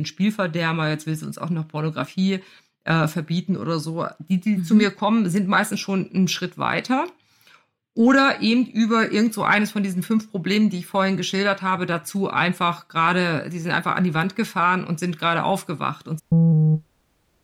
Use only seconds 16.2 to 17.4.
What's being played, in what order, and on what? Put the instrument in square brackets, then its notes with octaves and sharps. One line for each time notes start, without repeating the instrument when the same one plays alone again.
[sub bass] E3
D#3